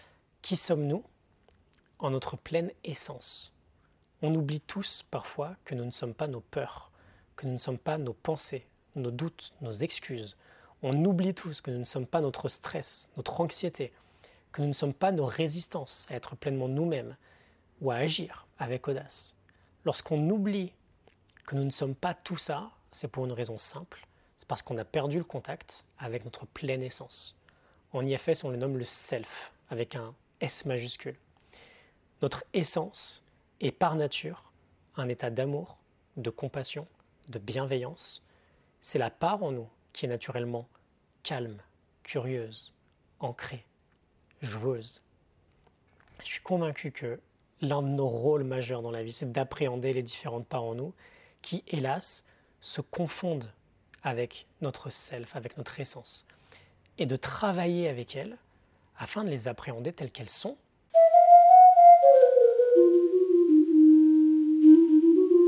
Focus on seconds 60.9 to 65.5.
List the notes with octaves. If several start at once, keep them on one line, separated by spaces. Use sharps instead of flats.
E5
F5
F5
F#5
F5
C#5
C5
B4
A#4
B4
F4
F4
F#4
F4
D#4
E4
D#4
D#4
E4
D#4
E4
F#4
F4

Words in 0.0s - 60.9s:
Qui sommes-nous en notre pleine essence? On oublie tous parfois que nous ne sommes pas nos peurs, que nous ne sommes pas nos pensées, nos doutes, nos excuses. On oublie tous que nous ne sommes pas notre stress, notre anxiété, que nous ne sommes pas nos résistances à être pleinement nous-mêmes ou à agir avec audace. Lorsqu'on oublie que nous ne sommes pas tout ça, c'est pour une raison simple, c'est parce qu'on a perdu le contact avec notre pleine essence. En IFS, on le nomme le self, avec un S majuscule. Notre essence est par nature un état d'amour, de compassion, de bienveillance. C'est la part en nous qui est naturellement calme, curieuse, ancrée, joueuse. Je suis convaincu que l'un de nos rôles majeurs dans la vie, c'est d'appréhender les différentes parts en nous qui, hélas, se confondent avec notre self, avec notre essence, et de travailler avec elles afin de les appréhender telles qu'elles sont,